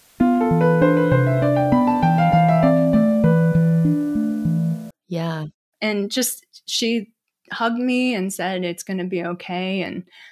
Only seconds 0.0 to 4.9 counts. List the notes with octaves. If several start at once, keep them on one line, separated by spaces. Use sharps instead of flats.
B3 F4
A4
E3
B4
D4 C5
B4
C3 C5
E5
D4 D5
G5
B3 B5
A5
E3 G5
F5
E3 F5
E5
C4 D5
A3 D5
E3 B4
E3
D4
A3
E3